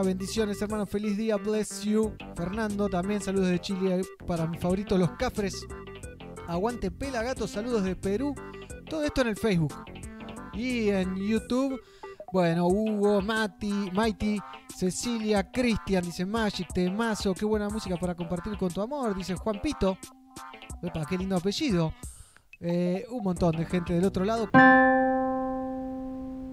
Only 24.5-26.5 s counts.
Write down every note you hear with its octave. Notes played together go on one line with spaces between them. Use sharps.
C4 A6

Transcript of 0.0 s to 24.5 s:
Bendiciones, hermano. Feliz día, bless you. Fernando, también saludos de Chile para mi favorito, los Cafres. Aguante Pela Gato, saludos de Perú. Todo esto en el Facebook. Y en YouTube, bueno, Hugo, Mati, Mighty, Cecilia, Cristian, dice Magic, Temazo, qué buena música para compartir con tu amor, dice Juan Pito. Qué lindo apellido. Eh, un montón de gente del otro lado.